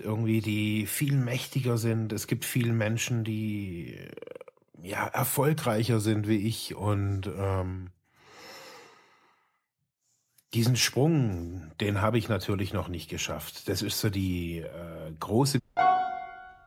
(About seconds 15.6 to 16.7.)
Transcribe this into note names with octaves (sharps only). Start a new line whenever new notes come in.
F5 F#5 C#6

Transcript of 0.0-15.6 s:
irgendwie, die viel mächtiger sind. Es gibt viele Menschen, die ja erfolgreicher sind wie ich und ähm, diesen Sprung, den habe ich natürlich noch nicht geschafft. Das ist so die äh, große